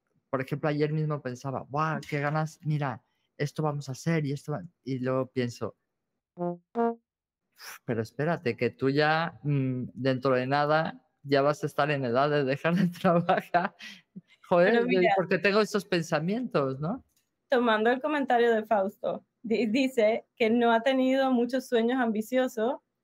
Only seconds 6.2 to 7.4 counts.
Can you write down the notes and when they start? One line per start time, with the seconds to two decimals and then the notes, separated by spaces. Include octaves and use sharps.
6.39 F3
6.77 A#3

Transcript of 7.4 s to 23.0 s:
pero espérate, que tú ya mm, dentro de nada ya vas a estar en edad de dejar de trabajar. Joder, porque tengo esos pensamientos, ¿no? Tomando el comentario de Fausto, dice que no ha tenido muchos sueños ambiciosos,